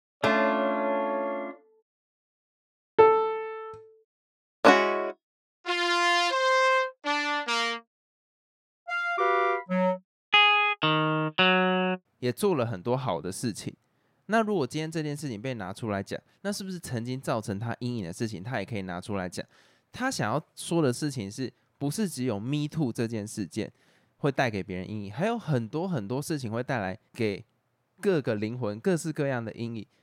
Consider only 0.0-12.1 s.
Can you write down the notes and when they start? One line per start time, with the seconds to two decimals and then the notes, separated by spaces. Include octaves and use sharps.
0.24 A3 C#4 D4 F4 C#5
2.99 A4
4.65 G#3 C#4 D4 E4 F#4
5.66 F4
6.31 C5
7.05 D4
7.48 A#3
8.89 F5
9.18 F#4 G4 B4 F5 B5 D6
9.69 F#3
10.34 G#4
10.83 D#3
11.39 F#3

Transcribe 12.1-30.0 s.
也做了很多好的事情。那如果今天这件事情被拿出来讲，那是不是曾经造成他阴影的事情，他也可以拿出来讲？他想要说的事情是不是只有 Me Too 这件事件 会带给别人阴影？还有很多很多事情会带来给各个灵魂各式各样的阴影。